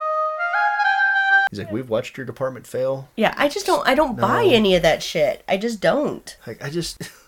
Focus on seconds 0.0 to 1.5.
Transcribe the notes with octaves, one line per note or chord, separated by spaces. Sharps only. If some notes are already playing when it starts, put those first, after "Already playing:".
Already playing: D#5
F5
G#5
G#5
G5
G5
G5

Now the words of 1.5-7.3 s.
He's like, "We've watched your department fail." Yeah, I just don't. I don't buy any of that shit. I just don't. Like I just,